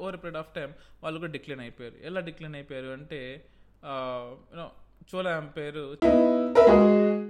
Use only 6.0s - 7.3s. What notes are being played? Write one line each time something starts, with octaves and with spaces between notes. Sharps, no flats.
B3 D#4 E4
A#4 B4 E5
G#3 F#4 G#4